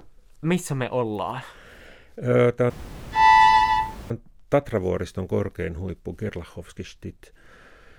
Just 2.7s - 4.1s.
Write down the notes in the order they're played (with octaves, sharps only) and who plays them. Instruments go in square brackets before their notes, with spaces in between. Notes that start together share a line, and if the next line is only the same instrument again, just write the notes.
[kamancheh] A5 B5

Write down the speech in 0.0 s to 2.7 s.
Missä me ollaan? Tämä